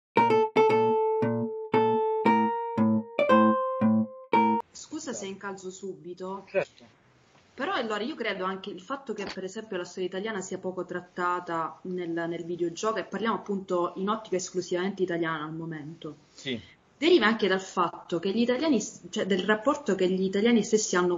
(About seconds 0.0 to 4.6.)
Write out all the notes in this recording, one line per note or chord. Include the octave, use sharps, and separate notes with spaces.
A#2 A#4
A4
A4
A#2 A4
A#2
A#2 A4
A2 A#4
A2
D5
A2 C5
A2
A2 A#4